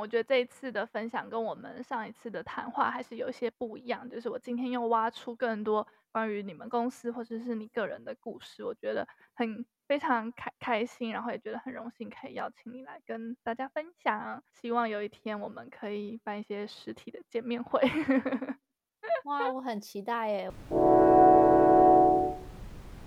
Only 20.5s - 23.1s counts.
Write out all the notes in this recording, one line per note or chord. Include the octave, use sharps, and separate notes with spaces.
B1 D3 E4 F#4